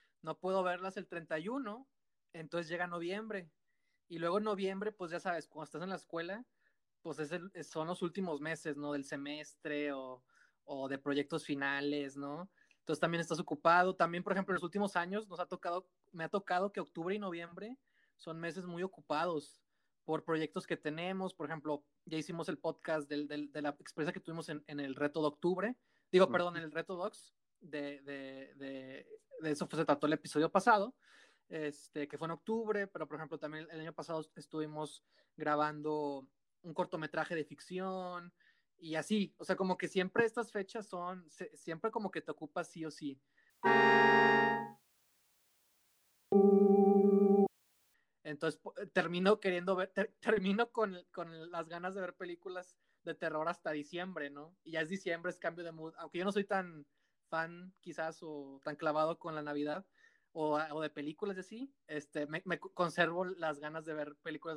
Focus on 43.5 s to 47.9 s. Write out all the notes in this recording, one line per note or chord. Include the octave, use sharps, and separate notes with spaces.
C#3 A3 A#3 G4 G#5 A#5
G3 G#3 G4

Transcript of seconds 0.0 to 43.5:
no puedo verlas el 31, entonces llega noviembre. Y luego en noviembre, pues ya sabes, cuando estás en la escuela, pues es el, son los últimos meses, ¿no? Del semestre o, o, de proyectos finales, ¿no? Entonces también estás ocupado. También, por ejemplo, en los últimos años nos ha tocado, me ha tocado que octubre y noviembre son meses muy ocupados por proyectos que tenemos. Por ejemplo, ya hicimos el podcast del, del, de la experiencia que tuvimos en, en el reto de octubre digo, perdón, en el reto Docs, de, de, de, de eso fue, se trató el episodio pasado, este, que fue en octubre, pero por ejemplo también el año pasado estuvimos grabando un cortometraje de ficción y así, o sea, como que siempre estas fechas son, se, siempre como que te ocupas sí o sí.